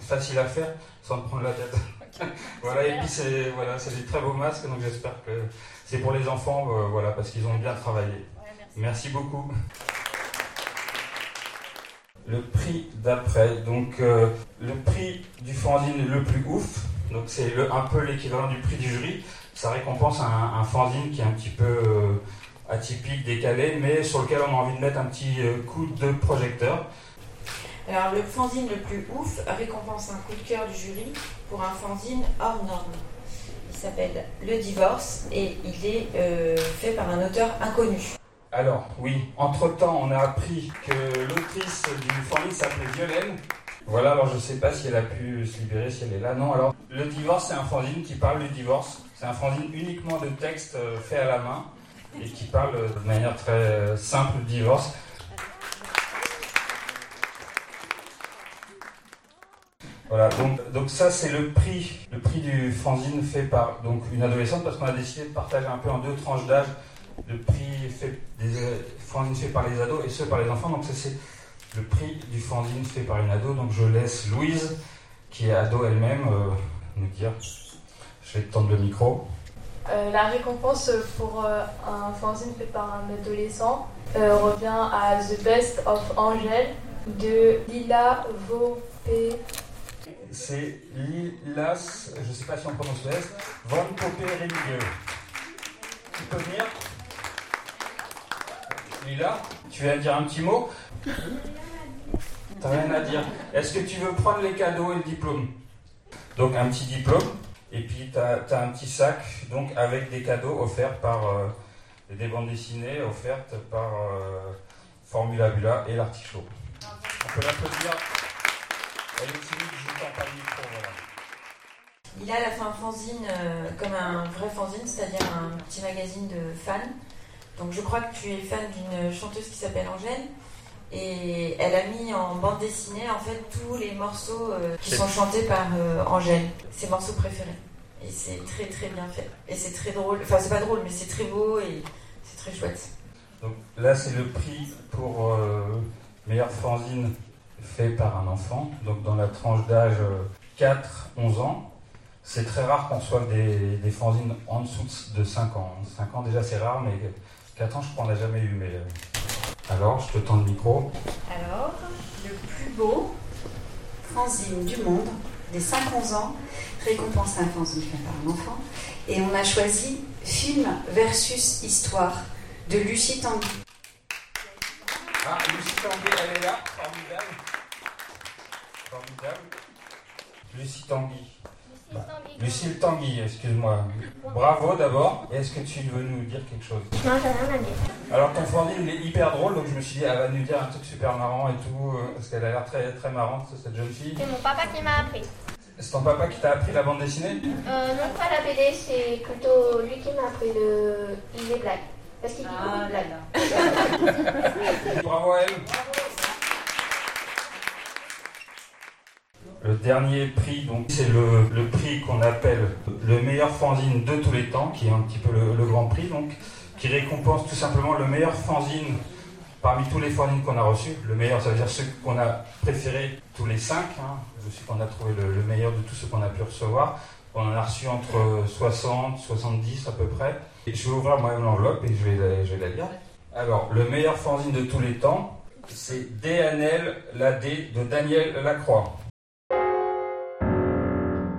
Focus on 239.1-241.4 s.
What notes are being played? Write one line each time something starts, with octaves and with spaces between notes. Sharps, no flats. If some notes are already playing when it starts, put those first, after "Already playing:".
F#4 G#4 C5 F5 F#5
E1 F#2